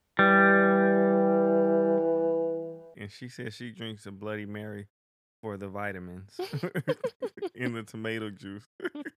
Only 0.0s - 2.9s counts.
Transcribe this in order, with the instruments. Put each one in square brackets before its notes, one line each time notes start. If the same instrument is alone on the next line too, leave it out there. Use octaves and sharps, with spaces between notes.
[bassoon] E3 [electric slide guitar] G3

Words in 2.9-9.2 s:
And she says she drinks a Bloody Mary for the vitamins in the tomato juice.